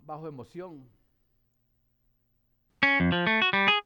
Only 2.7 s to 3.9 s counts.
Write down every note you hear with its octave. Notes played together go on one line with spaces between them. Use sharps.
C#4
F2
F3
A3
F#4
G3
G#4